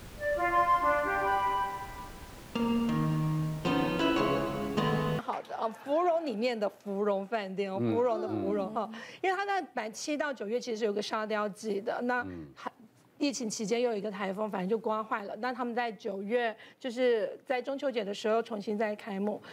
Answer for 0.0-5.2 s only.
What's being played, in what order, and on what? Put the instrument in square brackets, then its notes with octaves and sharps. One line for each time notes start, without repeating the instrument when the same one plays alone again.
[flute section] D5
F4
C6
C6
D4
G4
B5
[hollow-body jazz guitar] A#3
D#3
F3 B3 C#4 D#4
E4 B4 E5
C#3 G#3 C#5
D#3 G#3 A3 B3